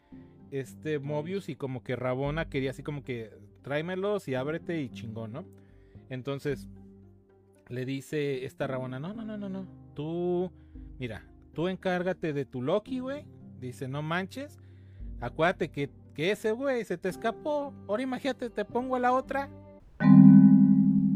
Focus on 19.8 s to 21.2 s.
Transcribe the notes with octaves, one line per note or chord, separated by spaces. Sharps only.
D#3 G3 G#3 B3 C4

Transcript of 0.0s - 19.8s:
este Mobius y como que Rabona quería así como que tráemelos y ábrete y chingón, ¿no? Entonces le dice esta Rabona, no, no, no, no, no, tú, mira, tú encárgate de tu Loki, güey. Dice, no manches, acuérdate que, que ese güey se te escapó. Ahora imagínate, te pongo a la otra,